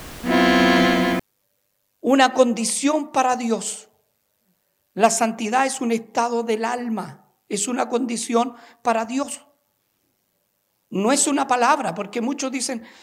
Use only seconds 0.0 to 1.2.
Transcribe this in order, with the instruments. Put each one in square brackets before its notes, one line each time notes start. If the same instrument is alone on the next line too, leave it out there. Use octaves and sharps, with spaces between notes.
[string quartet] F#3 B3 C4 E4 F4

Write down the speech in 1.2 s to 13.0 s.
Una condición para Dios. La santidad es un estado del alma. Es una condición para Dios. No es una palabra, porque muchos dicen,